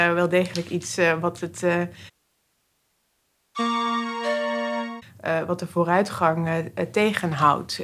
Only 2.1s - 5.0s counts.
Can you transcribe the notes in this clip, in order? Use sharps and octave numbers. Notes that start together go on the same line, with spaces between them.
A#3 A#5 C#6 D6
D5